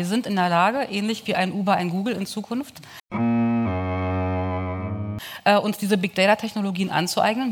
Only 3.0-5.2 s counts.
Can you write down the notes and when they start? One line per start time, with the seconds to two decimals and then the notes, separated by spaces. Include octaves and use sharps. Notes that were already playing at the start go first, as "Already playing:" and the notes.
3.12 A#2
3.67 F#2
4.76 G#2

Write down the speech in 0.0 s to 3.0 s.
Wir sind in der Lage, ähnlich wie ein Uber, ein Google in Zukunft,